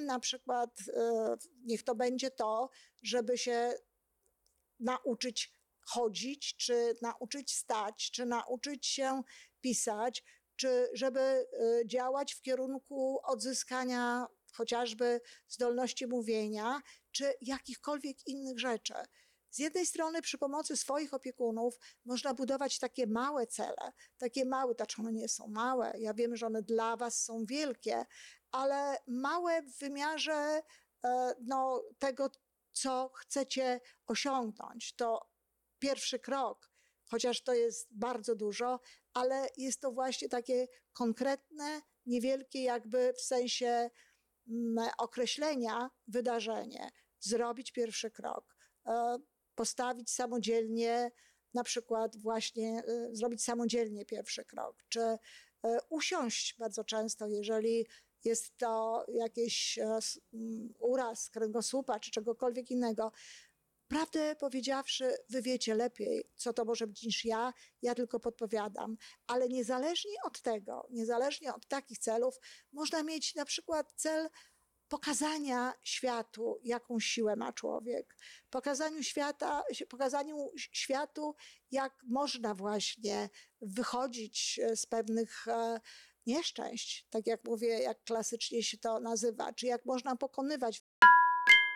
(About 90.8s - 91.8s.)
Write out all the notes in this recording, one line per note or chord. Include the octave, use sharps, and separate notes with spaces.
B5 F6 G#6
G#6 C7 G7